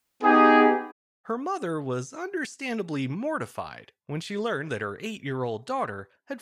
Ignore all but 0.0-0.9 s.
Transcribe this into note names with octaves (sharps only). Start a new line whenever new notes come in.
B3 D#4 G4 G#4